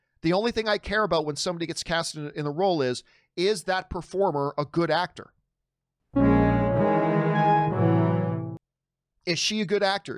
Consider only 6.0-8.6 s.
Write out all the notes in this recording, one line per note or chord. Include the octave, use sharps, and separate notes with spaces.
A#1 G#3 C#4
D#3 E3 G#3
G#5
A2 C3 E3 F#3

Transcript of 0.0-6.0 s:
The only thing I care about when somebody gets cast in, in a role is is that performer a good actor?